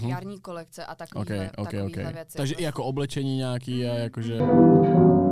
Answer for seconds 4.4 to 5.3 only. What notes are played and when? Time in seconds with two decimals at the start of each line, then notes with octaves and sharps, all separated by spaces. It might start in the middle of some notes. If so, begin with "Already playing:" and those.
Already playing: G1 B4
4.49 G2 E3 B3
4.72 G1
4.94 F#2 F#3